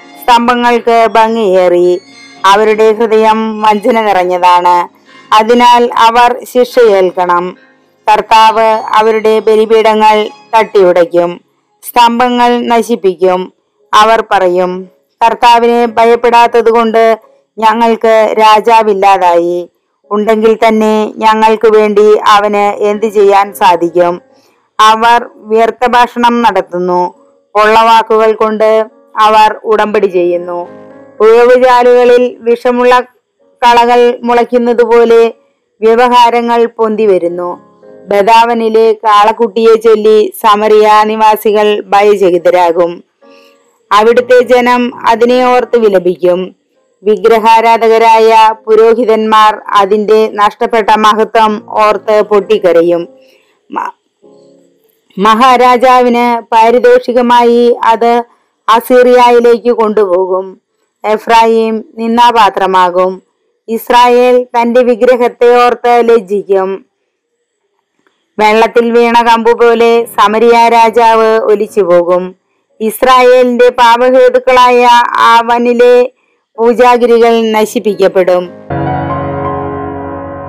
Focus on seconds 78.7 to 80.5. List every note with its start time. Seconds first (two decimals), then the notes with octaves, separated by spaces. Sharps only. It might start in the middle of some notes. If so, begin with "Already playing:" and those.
Already playing: F#1 E2 C#3 B4 F5
78.86 F#5
79.10 C6
79.45 C6